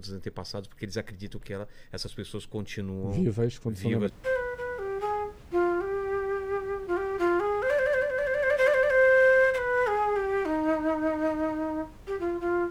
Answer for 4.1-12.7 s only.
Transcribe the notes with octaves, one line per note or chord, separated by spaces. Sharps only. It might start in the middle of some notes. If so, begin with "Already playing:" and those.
C5
B4
B4
G4
G#4
F4
G4
F4
G4
F4
G#4
C5
D5
C5
D5
C5
D5
C5
D5
C5
D5
C5
D5
C5
D5
C5
D5
C5
C5
B4
G#4
G4
D#4
G4
F4
F4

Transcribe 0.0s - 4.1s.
dos antepassados, porque eles acreditam que ela, essas pessoas continuam vivas, vivas